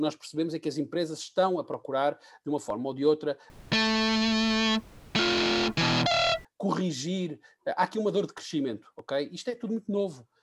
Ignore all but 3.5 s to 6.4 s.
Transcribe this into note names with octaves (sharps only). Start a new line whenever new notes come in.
A3
A3 F4
B2 E3
E5 F5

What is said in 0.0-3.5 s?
nós percebemos é que as empresas estão a procurar, de uma forma ou de outra,